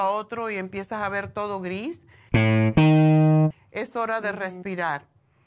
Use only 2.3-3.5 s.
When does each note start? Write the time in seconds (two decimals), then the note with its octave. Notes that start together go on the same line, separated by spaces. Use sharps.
2.34 A2
2.77 D#3